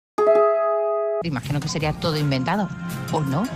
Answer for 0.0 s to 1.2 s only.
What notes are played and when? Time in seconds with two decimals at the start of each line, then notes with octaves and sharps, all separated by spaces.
0.18 G#4
0.27 E5
0.35 G#4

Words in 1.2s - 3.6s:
Imagino que sería todo inventado. ¿O no?